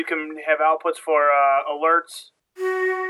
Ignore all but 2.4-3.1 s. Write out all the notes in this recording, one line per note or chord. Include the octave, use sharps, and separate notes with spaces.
F#4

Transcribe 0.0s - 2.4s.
you can have outputs for uh, alerts,